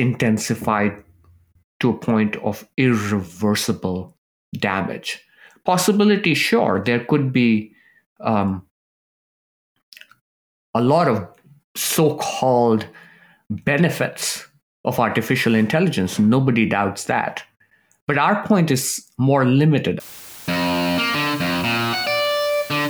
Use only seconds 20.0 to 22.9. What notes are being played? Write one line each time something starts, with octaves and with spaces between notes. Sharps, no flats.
F2
A#3
D3
F2
A#2
F#5
D5
D3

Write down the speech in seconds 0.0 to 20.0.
intensified to a point of irreversible damage. Possibility, sure, there could be um, a lot of so called benefits of artificial intelligence. Nobody doubts that. But our point is more limited.